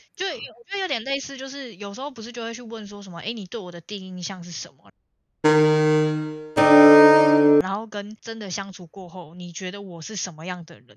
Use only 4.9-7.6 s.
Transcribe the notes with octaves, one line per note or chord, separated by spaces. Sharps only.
D#3
D3 C4 D4 D#4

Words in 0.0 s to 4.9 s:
就我觉得有点类似，就是有时候不是就会去问说什么，诶，你对我的第一印象是什么？